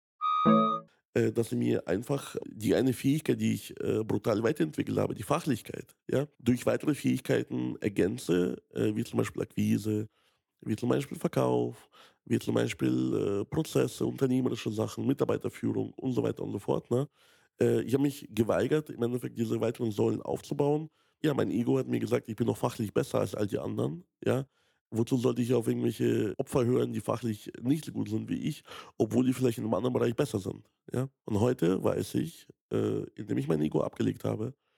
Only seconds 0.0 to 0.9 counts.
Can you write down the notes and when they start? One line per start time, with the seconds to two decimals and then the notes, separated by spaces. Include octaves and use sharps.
0.21 D6 D#6
0.45 E3 A3 C#5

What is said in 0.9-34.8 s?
äh, dass mir einfach die eine Fähigkeit, die ich äh, brutal weiterentwickelt habe, die Fachlichkeit, ja, durch weitere Fähigkeiten ergänze, äh, wie zum Beispiel Akquise, wie zum Beispiel Verkauf, wie zum Beispiel äh, Prozesse, unternehmerische Sachen, Mitarbeiterführung und so weiter und so fort. Ne? Ich habe mich geweigert, im Endeffekt diese weiteren Säulen aufzubauen, ja, mein Ego hat mir gesagt, ich bin noch fachlich besser als all die anderen, ja. Wozu sollte ich auf irgendwelche Opfer hören, die fachlich nicht so gut sind wie ich, obwohl die vielleicht in einem anderen Bereich besser sind, ja. Und heute weiß ich, äh, indem ich mein Ego abgelegt habe,